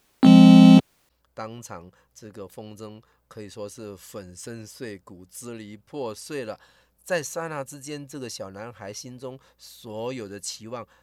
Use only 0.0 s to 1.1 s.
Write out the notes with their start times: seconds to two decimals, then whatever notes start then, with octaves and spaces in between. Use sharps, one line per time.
0.23 F3 G#3 C4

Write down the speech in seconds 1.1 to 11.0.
当场这个风筝可以说是粉身碎骨，支离破碎了。在刹那之间，这个小男孩心中所有的期望